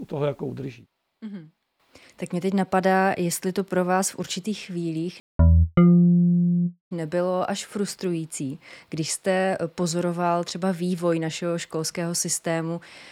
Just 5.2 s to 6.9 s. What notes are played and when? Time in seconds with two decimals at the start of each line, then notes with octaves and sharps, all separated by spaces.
5.39 E2
5.77 F3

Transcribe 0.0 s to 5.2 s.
u toho jako udrží. Mm-hmm. Tak mě teď napadá, jestli to pro vás v určitých chvílích